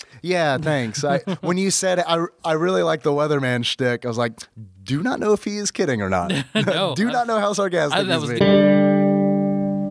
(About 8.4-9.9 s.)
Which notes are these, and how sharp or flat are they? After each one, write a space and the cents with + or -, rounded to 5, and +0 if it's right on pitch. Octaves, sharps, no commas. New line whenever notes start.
D3 +0 G3 +15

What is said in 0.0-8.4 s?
Yeah, thanks. I, when you said I, I really like the weatherman shtick. I was like, do not know if he is kidding or not. No, do I- not know how sarcastic I thought that was being.